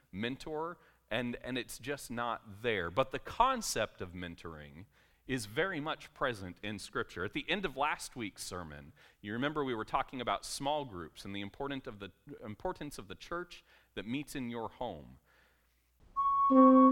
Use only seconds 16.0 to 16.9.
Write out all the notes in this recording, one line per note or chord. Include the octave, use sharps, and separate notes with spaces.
C#6
C4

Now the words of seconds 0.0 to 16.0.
mentor, and, and it's just not there. But the concept of mentoring is very much present in Scripture. At the end of last week's sermon, you remember we were talking about small groups and the importance of the, importance of the church that meets in your home.